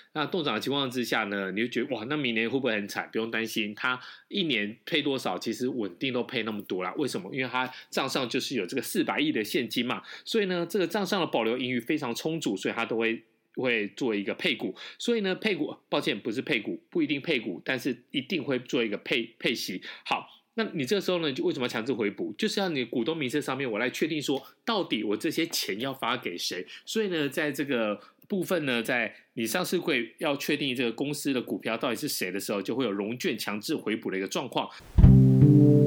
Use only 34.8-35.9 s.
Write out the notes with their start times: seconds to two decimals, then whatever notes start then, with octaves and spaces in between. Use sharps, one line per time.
34.98 F3
35.03 C3 G3
35.42 D3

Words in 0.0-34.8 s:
那冻涨的情况之下呢，你就觉得哇，那明年会不会很惨？不用担心，它一年配多少，其实稳定都配那么多啦。为什么？因为它账上就是有这个四百亿的现金嘛，所以呢这个账上的保留盈余非常充足，所以它都会会做一个配股。所以呢配股，抱歉不是配股，不一定配股，但是一定会做一个配配息。好。那你这个时候呢，就为什么要强制回补？就是要你股东名册上面，我来确定说，到底我这些钱要发给谁。所以呢，在这个部分呢，在你上市会要确定这个公司的股票到底是谁的时候，就会有融券强制回补的一个状况。